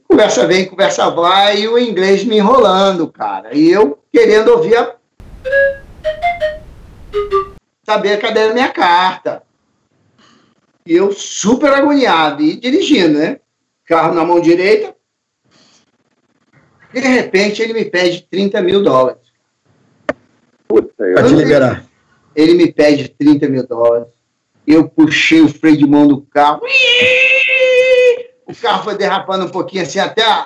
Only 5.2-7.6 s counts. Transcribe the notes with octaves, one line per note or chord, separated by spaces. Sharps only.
C5
C#5
D#5
F5
D#5
G#4
G4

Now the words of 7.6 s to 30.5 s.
saber cadê a minha carta. E eu super agoniado e dirigindo, né? Carro na mão direita. De repente ele me pede 30 mil dólares. Puta, eu... te liberar. Ele me pede 30 mil dólares eu puxei o freio de mão do carro. O carro foi derrapando um pouquinho assim, até